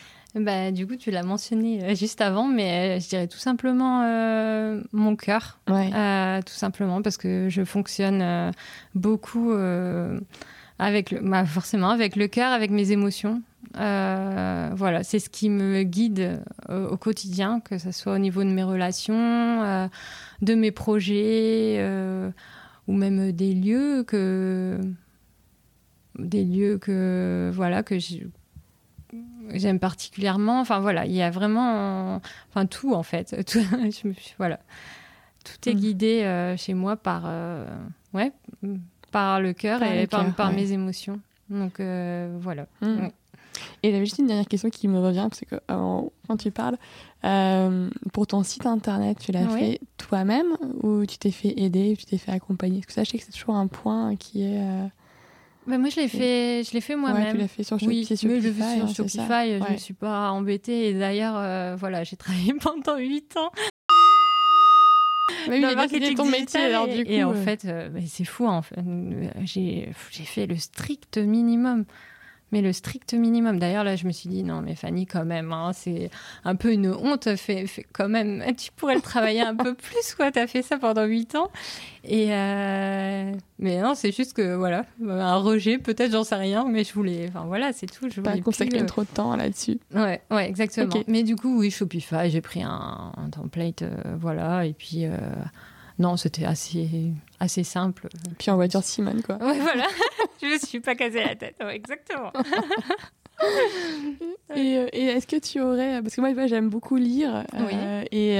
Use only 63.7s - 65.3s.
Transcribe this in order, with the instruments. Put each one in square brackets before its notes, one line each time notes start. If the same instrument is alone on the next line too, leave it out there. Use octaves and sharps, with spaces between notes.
[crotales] D#6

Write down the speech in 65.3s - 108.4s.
mais oui, dans le marketing ton métier. Alors, du coup, et en fait, euh, c'est fou. En fait, j'ai, j'ai fait le strict minimum mais le strict minimum. D'ailleurs, là, je me suis dit, non, mais Fanny, quand même, hein, c'est un peu une honte. Fait, fait, quand même, tu pourrais le travailler un peu plus, quoi. T'as fait ça pendant huit ans. Et, euh... mais non, c'est juste que, voilà, un rejet, peut-être, j'en sais rien, mais je voulais, enfin, voilà, c'est tout. Je pas consacrer euh, trop de temps là-dessus. Ouais, ouais, exactement. Mais du coup, oui, Shopify, j'ai pris un, un template, euh, voilà, et puis, euh, non, c'était assez, assez simple. Puis en voiture Simone, quoi. Ouais, voilà. je me suis pas cassé la tête. exactement. et, euh, et est-ce que tu aurais, parce que moi, j'aime beaucoup lire, euh, et